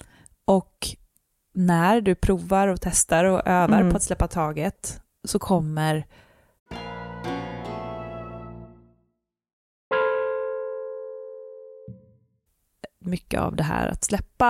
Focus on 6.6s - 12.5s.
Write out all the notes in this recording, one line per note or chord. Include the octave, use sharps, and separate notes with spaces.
A#1 A#4 B4 F5 G#5
B2 F3 B3 C#4 F#4
A3 G#4 E5
A4 C5 B5 C6 F6 G#6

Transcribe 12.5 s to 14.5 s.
mycket av det här att släppa.